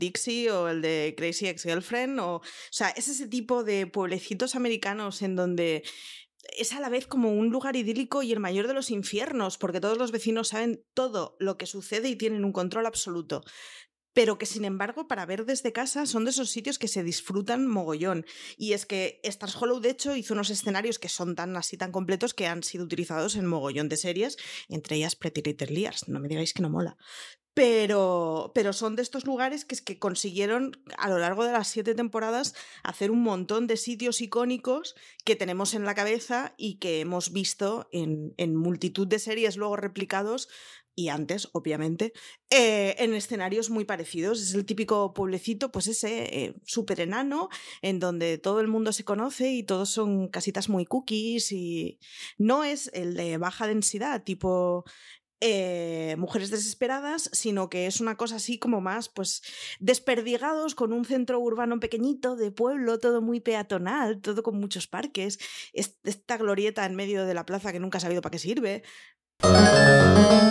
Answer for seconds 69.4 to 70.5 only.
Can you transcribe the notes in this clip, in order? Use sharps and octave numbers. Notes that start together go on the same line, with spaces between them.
F#2 D#5
F#5
G#3
G#5
C#3 A5
C#3
F#2
G#3
A3